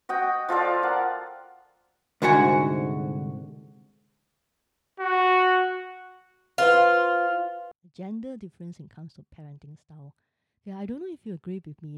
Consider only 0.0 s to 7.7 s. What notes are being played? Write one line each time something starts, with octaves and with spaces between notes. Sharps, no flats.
F#4 D#5 G5
F3 F4 A4 D5
A#4 F#5
C2 G#2 D3 F#4 F#5 G#5
F#4
F4 B4 C5 F5